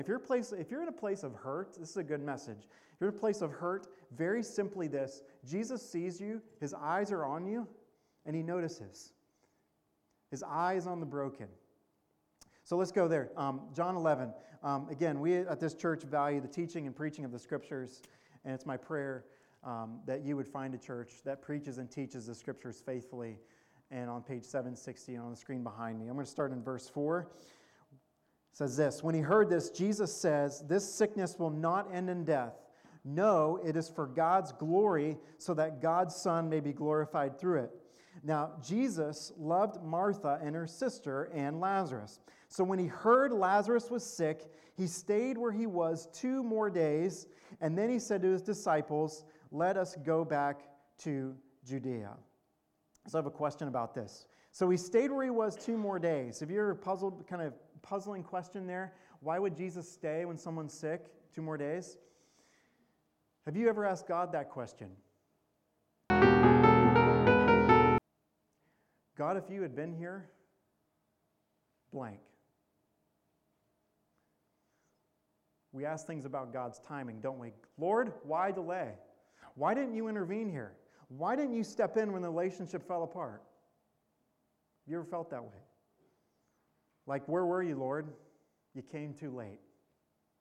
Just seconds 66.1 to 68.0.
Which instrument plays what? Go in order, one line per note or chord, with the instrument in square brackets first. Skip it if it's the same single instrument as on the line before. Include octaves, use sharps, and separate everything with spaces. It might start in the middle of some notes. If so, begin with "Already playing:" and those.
Already playing: [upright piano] E1 [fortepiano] F#4
[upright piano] B2 [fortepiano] G4
[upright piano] B2 [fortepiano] G#4
[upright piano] E1 [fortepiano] A4
[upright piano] B2
[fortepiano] A#4
[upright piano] G#3
[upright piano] B2 [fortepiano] B4
[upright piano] E1 [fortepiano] A#4
[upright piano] B2 [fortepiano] A4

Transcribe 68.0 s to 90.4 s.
God, if you had been here, blank. We ask things about God's timing, don't we? Lord, why delay? Why didn't you intervene here? Why didn't you step in when the relationship fell apart? You ever felt that way? Like, where were you, Lord? You came too late.